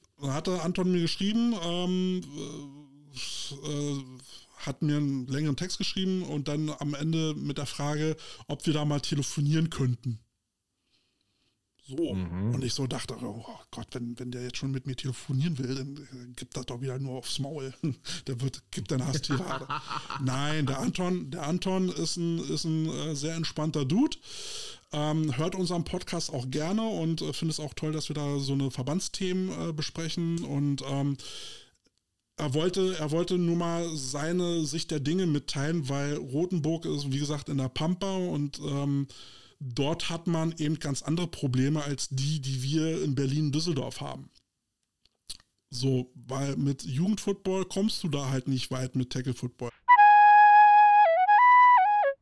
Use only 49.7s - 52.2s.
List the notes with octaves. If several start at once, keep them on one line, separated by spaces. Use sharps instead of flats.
B5
G#5
E5
F#5
G#5
B5
F#5
G#5
C#5